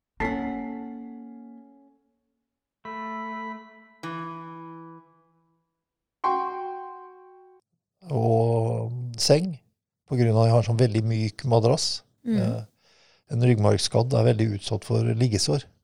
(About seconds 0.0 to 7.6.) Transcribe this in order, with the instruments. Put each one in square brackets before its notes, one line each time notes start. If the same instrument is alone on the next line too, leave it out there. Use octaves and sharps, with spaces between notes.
[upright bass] A#3 [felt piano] C#4 B6 C7 [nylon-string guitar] A4 C#5 F#5 [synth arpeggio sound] A5
[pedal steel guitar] A3 [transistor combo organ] B5
[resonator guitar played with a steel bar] E3
[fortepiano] F#4 G5 C6 C#6